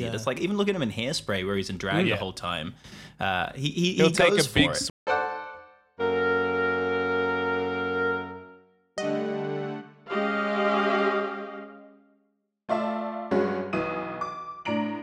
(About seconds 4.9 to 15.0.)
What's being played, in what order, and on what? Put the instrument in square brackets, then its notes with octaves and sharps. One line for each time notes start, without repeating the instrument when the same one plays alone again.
[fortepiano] A4 C5 D5 F#5
[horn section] F#2 A#3 A4 A#4
[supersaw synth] D3 A3 F#5 [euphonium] G3 [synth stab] D#5
[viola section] G#3 C#4 G4 D#5 F5
[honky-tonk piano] A3 F4 D5 E5 A5
G2 F#3 G#3 C#4 F#4
B1 E3 D#6 D#7
D6
A2 D4 A#5 D7 F#7